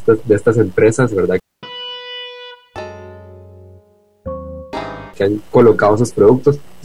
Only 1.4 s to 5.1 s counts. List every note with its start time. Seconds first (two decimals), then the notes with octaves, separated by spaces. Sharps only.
1.63 B4
2.76 F#2 G#3 F#4 A4
4.26 D#2 F#3 C4 C5 C#6
4.73 G#1 G2 E3 C#4 D#4 G4 G#4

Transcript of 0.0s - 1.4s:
estas, de estas empresas, ¿verdad?